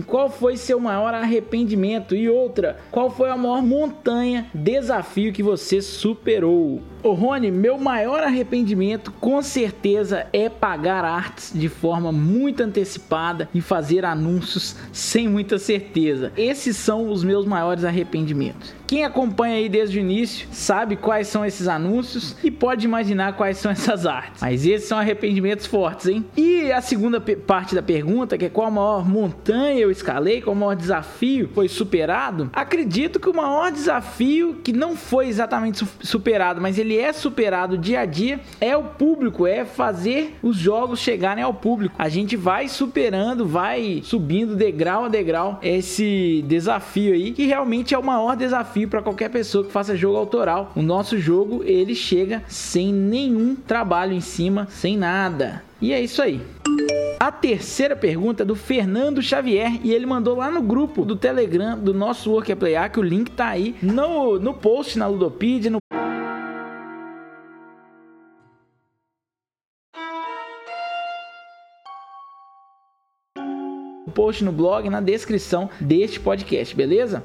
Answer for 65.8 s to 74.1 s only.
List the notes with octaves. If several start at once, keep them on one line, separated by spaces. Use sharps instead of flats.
D#3 A#3 E4 F#4 A#4
E4
A#4
F5
G5 C#6
C#4 F#4 F5 G5 G#5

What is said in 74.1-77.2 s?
post no blog, na descrição deste podcast, beleza?